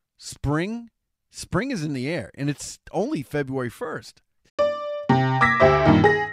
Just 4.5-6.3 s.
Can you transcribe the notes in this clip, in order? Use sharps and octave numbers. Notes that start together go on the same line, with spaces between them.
D5
C3
D6 E6 G#6 A#6 B6
D2 G4 C5 E5 D6
G2 A#2 D#3
G#4 A#6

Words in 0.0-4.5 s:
Spring, spring is in the air, and it's only February first.